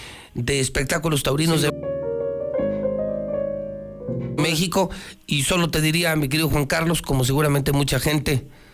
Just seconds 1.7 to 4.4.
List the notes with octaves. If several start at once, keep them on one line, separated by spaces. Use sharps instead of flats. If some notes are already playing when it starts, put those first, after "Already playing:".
Already playing: D#2 C#3 F3 D5
C#5
A#4
C#5
D5
C5
G#1 G#2 D#3 C#5
C5
D#5
D5
D5
C#5
B4
C2 A#2 F3 C5